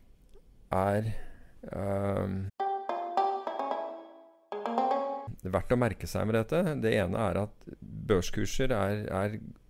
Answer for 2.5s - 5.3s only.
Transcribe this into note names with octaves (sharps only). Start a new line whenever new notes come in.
G4
F4
G4
E4
C#4
E4
G#3
A#3
C4
C#4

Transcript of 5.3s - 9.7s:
verdt å merke seg med dette, det ene er at børskurser er, er